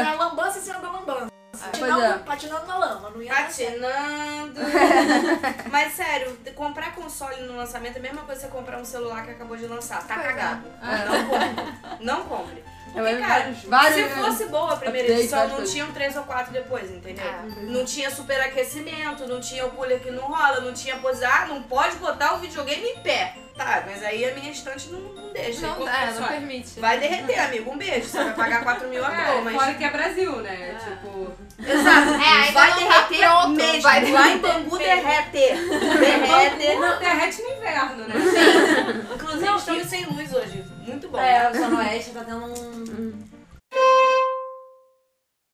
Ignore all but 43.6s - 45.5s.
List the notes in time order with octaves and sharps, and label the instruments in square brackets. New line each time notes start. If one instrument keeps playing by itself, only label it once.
[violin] C5